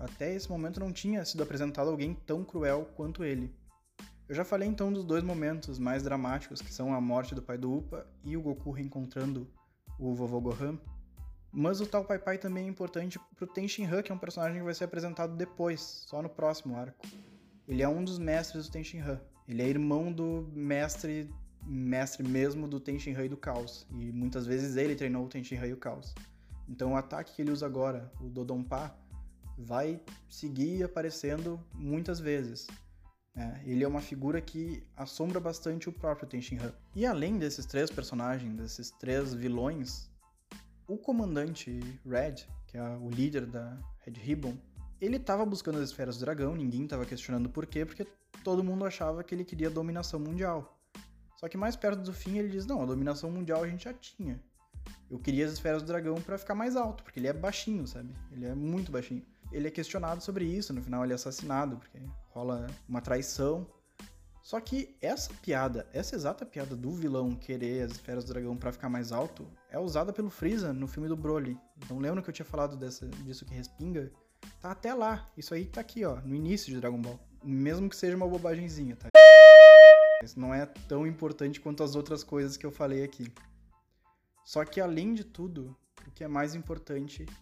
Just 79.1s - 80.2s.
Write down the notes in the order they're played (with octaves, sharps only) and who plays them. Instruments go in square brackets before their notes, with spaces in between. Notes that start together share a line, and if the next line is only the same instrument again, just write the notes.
[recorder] D#5